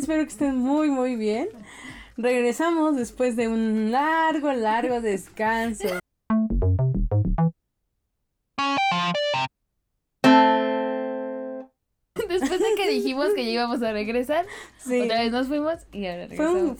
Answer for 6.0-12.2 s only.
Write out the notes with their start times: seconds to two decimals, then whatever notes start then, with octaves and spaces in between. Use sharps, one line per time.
6.30 A3
6.50 F#1
6.62 F#2
6.79 C3
6.95 D#1
7.12 G#2
7.25 D1
7.38 E3
8.59 C#4
8.78 G5
8.91 F3
9.15 D5
9.34 C3
10.24 A3 C4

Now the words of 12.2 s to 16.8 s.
Después de que dijimos que íbamos a regresar, otra vez nos fuimos y ahora Fue un, regresamos.